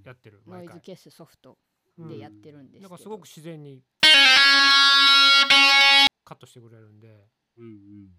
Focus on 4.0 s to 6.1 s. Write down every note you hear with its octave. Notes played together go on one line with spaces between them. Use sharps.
D#4
C#4
C4
C#4
C#4